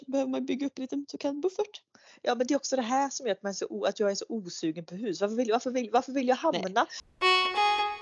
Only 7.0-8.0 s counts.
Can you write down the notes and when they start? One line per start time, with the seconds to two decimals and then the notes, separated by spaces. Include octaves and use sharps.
7.22 F#4
7.56 G#4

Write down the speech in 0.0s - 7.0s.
behöver, man bygga upp en liten så kallad buffert. ja men det är också det här som gör att, man är så, att jag är så osugen på hus. Varför vill, varför vill, varför vill jag hamna?